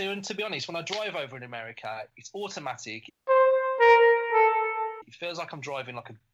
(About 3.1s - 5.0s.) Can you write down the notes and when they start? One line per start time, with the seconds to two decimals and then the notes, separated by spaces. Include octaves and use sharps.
3.28 C5
3.80 A#4
4.33 A4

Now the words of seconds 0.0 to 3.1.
And to be honest, when I drive over in America, it's automatic.